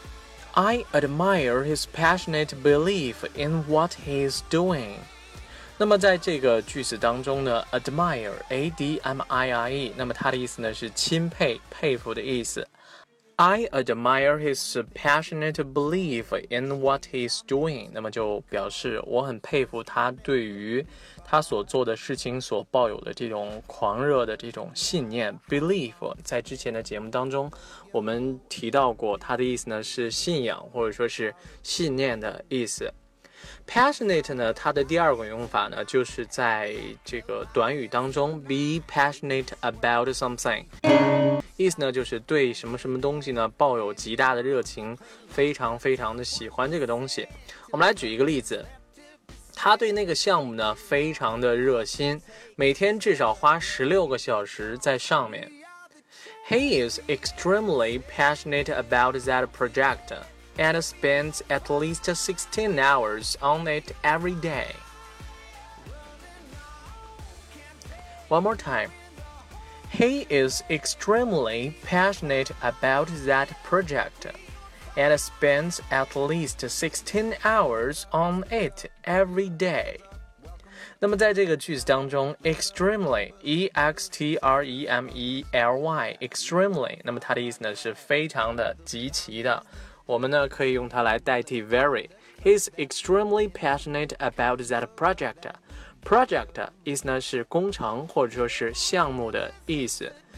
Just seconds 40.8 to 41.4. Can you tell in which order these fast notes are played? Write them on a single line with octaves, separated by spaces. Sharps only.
D#4 C#3 D4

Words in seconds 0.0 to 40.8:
I admire his passionate belief in what he is doing。那么在这个句子当中呢，admire，a d m i r e，那么它的意思呢是钦佩、佩服的意思。I admire his passionate belief in what he's doing。那么就表示我很佩服他对于他所做的事情所抱有的这种狂热的这种信念。Belief 在之前的节目当中我们提到过，它的意思呢是信仰或者说是信念的意思。Passionate 呢，它的第二个用法呢，就是在这个短语当中，be passionate about something，